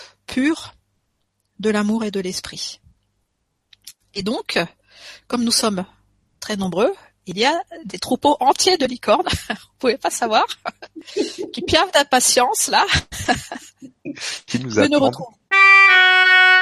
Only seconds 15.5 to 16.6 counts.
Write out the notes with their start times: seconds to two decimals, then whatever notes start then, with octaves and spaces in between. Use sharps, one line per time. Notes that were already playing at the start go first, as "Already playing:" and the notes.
15.52 G4
15.88 F#4
16.24 F#4